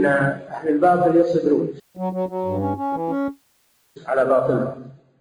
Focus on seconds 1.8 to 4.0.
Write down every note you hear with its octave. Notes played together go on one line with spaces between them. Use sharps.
F#3
F#3
F#3
G2
C#4
C#4
E3
C#4